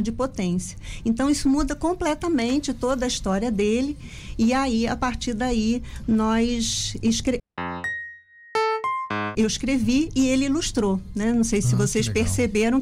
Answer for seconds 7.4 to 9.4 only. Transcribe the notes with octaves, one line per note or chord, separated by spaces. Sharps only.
F2
A#6
A4
C6
G#2